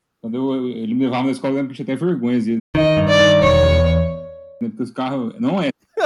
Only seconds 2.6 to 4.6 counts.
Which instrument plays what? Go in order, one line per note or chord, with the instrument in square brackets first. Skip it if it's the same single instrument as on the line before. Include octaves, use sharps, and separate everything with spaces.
[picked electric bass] D#3 [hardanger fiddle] D#5
[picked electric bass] G2
[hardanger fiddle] D5
[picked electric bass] D#3
[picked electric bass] E1 [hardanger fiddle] C#5
[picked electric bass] E2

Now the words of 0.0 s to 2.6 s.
quando eu- ele me levava na escola, eu lembro que tinha até vergonha, às vezes,